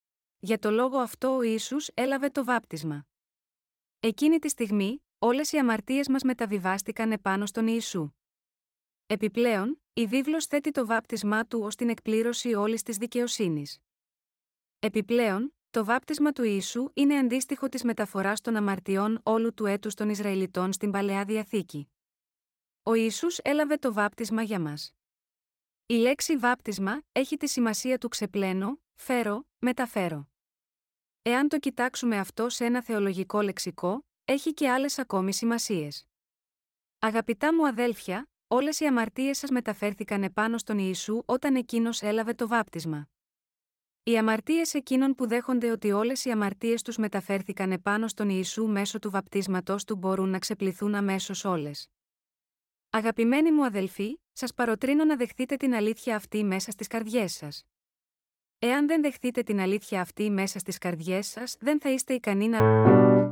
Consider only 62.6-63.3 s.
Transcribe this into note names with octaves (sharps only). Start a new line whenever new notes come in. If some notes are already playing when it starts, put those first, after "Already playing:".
Already playing: A2 A3
B2 G3 D4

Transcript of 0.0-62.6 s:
Για το λόγο αυτό ο Ιησούς έλαβε το βάπτισμα. Εκείνη τη στιγμή, όλες οι αμαρτίες μας μεταβιβάστηκαν επάνω στον Ιησού. Επιπλέον, η βίβλος θέτει το βάπτισμά του ως την εκπλήρωση όλης της δικαιοσύνης. Επιπλέον, το βάπτισμα του Ιησού είναι αντίστοιχο της μεταφοράς των αμαρτιών όλου του έτους των Ισραηλιτών στην παλαιά διαθήκη. Ο Ιησούς έλαβε το βάπτισμα για μας. Η λέξη βάπτισμα έχει τη σημασία του ξεπλένω, φέρω, μεταφέρω. Εάν το κοιτάξουμε αυτό σε ένα θεολογικό λεξικό, έχει και άλλες ακόμη σημασίες. Αγαπητά μου αδέλφια, όλες οι αμαρτίες σας μεταφέρθηκαν επάνω στον Ιησού όταν εκείνος έλαβε το βάπτισμα. Οι αμαρτίες εκείνων που δέχονται ότι όλες οι αμαρτίες τους μεταφέρθηκαν επάνω στον Ιησού μέσω του βαπτίσματό του μπορούν να ξεπληθούν αμέσως όλες. Αγαπημένοι μου αδελφοί, σας παροτρύνω να δεχτείτε την αλήθεια αυτή μέσα στις καρδιές σας. Εάν δεν δεχτείτε την αλήθεια αυτή μέσα στις καρδιές σας, δεν θα είστε ικανοί να